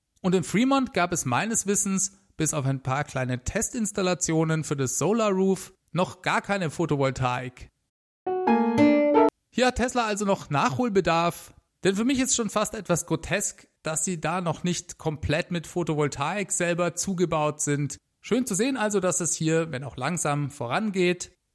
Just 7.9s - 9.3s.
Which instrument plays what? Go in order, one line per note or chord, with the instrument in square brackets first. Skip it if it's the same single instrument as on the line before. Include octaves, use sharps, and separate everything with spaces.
[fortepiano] F#4
A3 A#3 G#5
[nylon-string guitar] D4
[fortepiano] A4 A#4 E5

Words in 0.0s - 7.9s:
Und in Fremont gab es meines Wissens, bis auf ein paar kleine Testinstallationen für das Solar Roof, noch gar keine Photovoltaik.